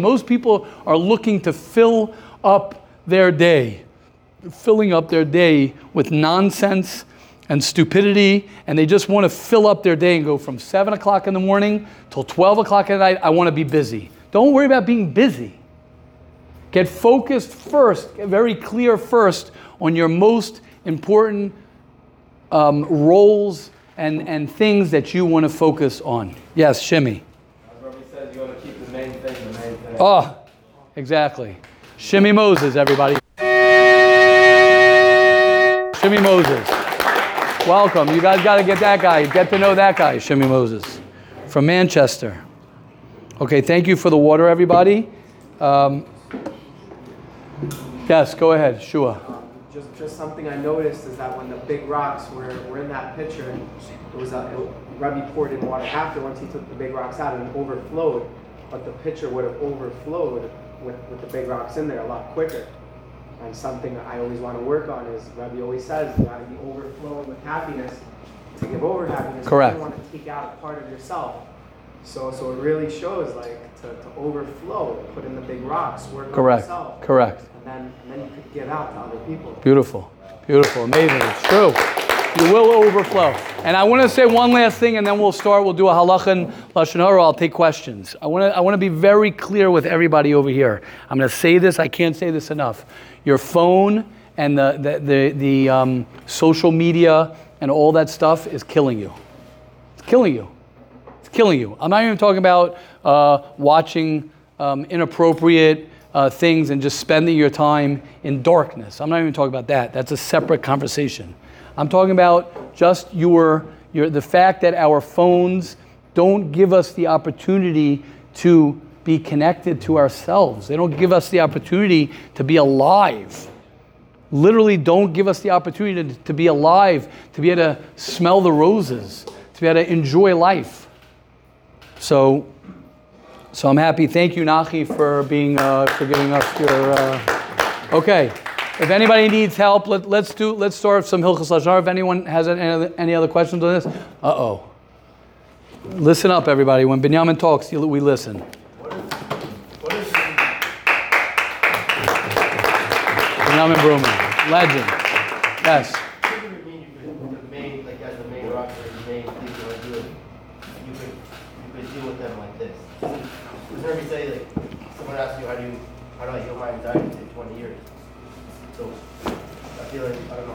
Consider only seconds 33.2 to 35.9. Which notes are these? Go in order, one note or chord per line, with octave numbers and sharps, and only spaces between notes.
F#4 D#5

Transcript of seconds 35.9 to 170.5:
Shimmy Moses. Welcome. You guys got to get that guy. Get to know that guy, Shimmy Moses, from Manchester. Okay, thank you for the water, everybody. Um, yes, go ahead, Shua. Just just just something I noticed is that when the big rocks were, were in that picture, it was a, it, Rebbe poured in water after once he took the big rocks out and it overflowed, but the pitcher would have overflowed with, with the big rocks in there a lot quicker. And something I always want to work on is Rebbe always says you got to be overflowing with happiness to give over happiness. You Correct. don't want to take out a part of yourself. So so it really shows like to, to overflow, put in the big rocks, work on Correct. yourself. Correct. And then, and then you could give out to other people. Beautiful. Beautiful. Amazing. It's true. You will overflow. And I want to say one last thing and then we'll start. We'll do a halakha and lashon hara. I'll take questions. I want to I want to be very clear with everybody over here. I'm going to say this. I can't say this enough. Your phone and the the the, the um, social media and all that stuff is killing you. It's killing you. It's killing you. I'm not even talking about uh, watching um, inappropriate uh, things and just spending your time in darkness. I'm not even talking about that. That's a separate conversation. I'm talking about just your, your the fact that our phones don't give us the opportunity to be connected to ourselves. They don't give us the opportunity to be alive literally don't give us the opportunity to, to be alive, to be able to smell the roses, to be able to enjoy life. So, so I'm happy. Thank you, Nachi, for being uh, for giving us your. Uh, okay, if anybody needs help, let, let's do. Let's start some Hilchas Lashon If anyone has any other, any other questions on this, uh oh. Listen up, everybody. When Binyamin talks, you, we listen. Binyamin Bruman, legend. Yes. What do you mean you could, the main, like as the main rocker, the main thing you want to do, it, you could, you could deal with them like this? Does everybody say like, someone asks you, how do you, how do I heal my anxiety in twenty years? So, I feel like, I don't know.